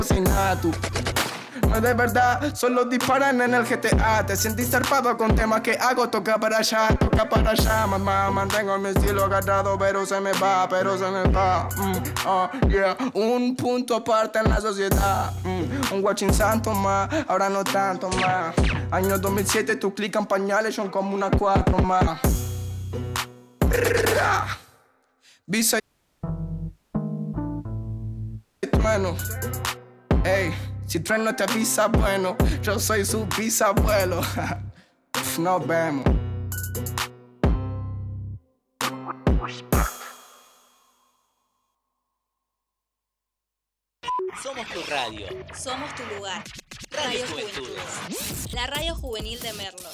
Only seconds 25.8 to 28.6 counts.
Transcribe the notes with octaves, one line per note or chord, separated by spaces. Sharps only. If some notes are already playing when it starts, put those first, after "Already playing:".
F#1 D#3 E3
D#3 G#3 A3
G#1 A2 E3 D4
G#1 A2